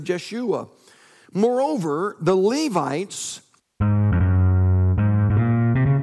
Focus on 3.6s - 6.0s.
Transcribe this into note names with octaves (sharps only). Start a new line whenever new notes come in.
G#2
F2
F#2
G#2
G#2
A#2
C3
C#3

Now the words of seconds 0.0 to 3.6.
Jeshua. Moreover, the Levites,